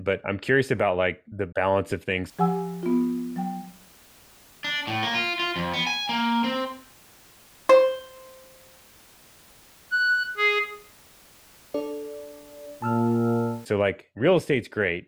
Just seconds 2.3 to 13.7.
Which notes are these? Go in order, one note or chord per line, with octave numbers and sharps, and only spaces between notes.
F3 G4 F#5 G#5 E6
B3 F4
F#3 G5
D4
A2
A#3
F4
F4
F2
B3
G#5
A#3
C4
C5
F#6
G#4
D4 A4 D5
A#2 A5 E6 F6